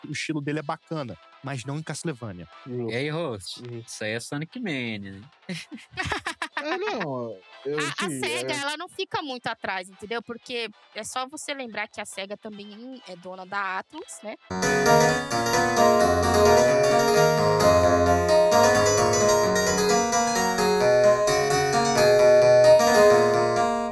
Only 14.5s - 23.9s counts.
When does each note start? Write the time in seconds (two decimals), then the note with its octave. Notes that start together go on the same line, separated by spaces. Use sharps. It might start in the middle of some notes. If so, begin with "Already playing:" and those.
Already playing: F#2
14.62 C#3 B3 B4
14.86 D#3 A#3 A#4
15.00 B3 B4
15.09 C#4
15.31 A#2 C#4 C#5
15.46 A#4
15.54 A#2 B3 B4
15.77 G#3 A#3 A#4
16.00 F2 F#4
16.23 A#3 F#4
16.34 G#3 G#4
16.45 B2 A#3 A#4
16.57 B3 B4
16.68 C#3
16.84 C#4 C#5
16.91 A#3
16.99 A#4
17.08 G#4
17.14 D#3 A#3 A#4
17.38 G#2
17.60 F2 G#3 G#4
17.84 F2
18.06 F3
18.29 D#4
18.52 G#2 A#3 A#4
18.64 B3 B4
18.75 G#2 C#4 C#5
18.86 B4 B5
18.98 A#2 C#5 C#6
19.13 B4 B5
19.21 G#3
19.29 A#4 A#5
19.44 F#2
19.56 A#4 A#5
19.67 F#2 B4 B5
19.78 G#4 G#5
19.89 A#3 B4 B5
20.12 A#3 B4 B5
20.27 G#5
20.35 F#3 A#4 A#5
20.58 F#3 G#4 G#5
20.81 B2
21.04 G#3
21.27 C#3 F#4 F#5
21.50 C#3 F#4 F#5
21.73 A#3 G#5
21.85 F#5
21.96 B2 G#4 G#5
22.19 B2
22.42 B2
22.64 D#4
22.80 A#3 A#4
22.87 B3
22.95 G#3 G#4
23.10 A#2
23.34 A#2
23.56 A#3